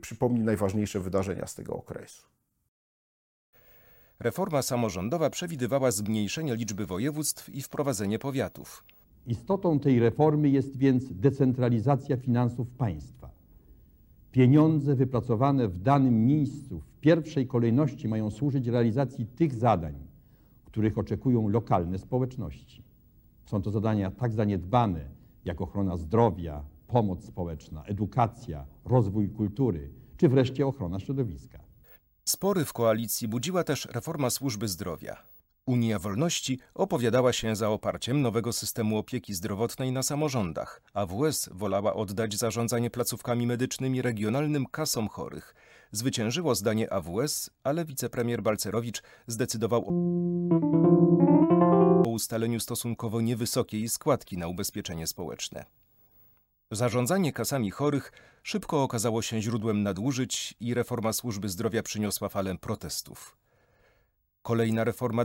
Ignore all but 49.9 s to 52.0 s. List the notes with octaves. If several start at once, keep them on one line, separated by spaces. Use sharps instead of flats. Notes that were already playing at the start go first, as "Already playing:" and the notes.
Already playing: F3 F4
E3 E4
D4
E3 E4
F3 F4
C#4
D4
D#4
E4
F3 F4
F3 F4
G4
F#4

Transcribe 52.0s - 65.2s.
o ustaleniu stosunkowo niewysokiej składki na ubezpieczenie społeczne. Zarządzanie kasami chorych szybko okazało się źródłem nadużyć i reforma służby zdrowia przyniosła falę protestów. Kolejna reforma